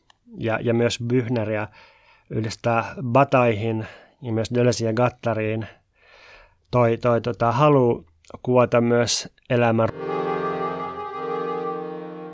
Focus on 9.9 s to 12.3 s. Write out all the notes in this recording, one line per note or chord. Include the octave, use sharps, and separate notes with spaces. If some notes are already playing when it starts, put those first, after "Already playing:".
Already playing: F2 C3 D#3
G4
G#4
G4
G#4
G4
G#4
G4
G#4
G4
G#4
G4
G#4
G4
F2 D#3 G#4
G4
G#4
G4
G#4
G4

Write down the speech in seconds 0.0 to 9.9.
ja, ja myös Byhneriä yhdistää Bataihin ja myös Dölesi ja Gattariin toi, toi tota, halu kuvata myös elämän